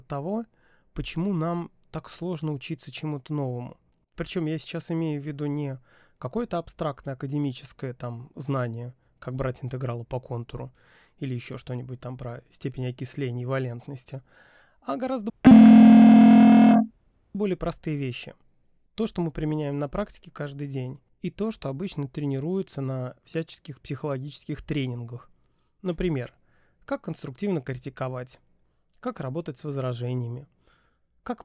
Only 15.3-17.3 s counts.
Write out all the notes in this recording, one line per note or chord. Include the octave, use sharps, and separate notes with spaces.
A3 C4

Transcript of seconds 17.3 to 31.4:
более простые вещи. То, что мы применяем на практике каждый день, и то, что обычно тренируется на всяческих психологических тренингах. Например, как конструктивно критиковать, как работать с возражениями, как